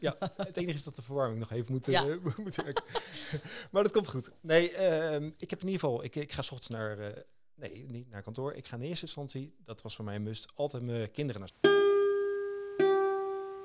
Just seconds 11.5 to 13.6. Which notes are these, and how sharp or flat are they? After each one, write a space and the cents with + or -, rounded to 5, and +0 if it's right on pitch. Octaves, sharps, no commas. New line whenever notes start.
G4 +45
G4 -15